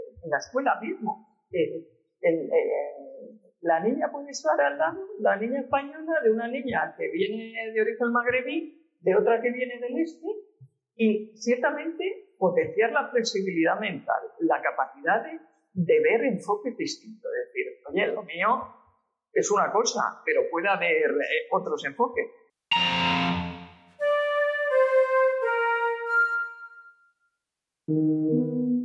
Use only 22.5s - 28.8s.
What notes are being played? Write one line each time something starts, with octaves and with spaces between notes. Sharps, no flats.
F2 A#5
D5
C5
A#4
F6
D#3
B3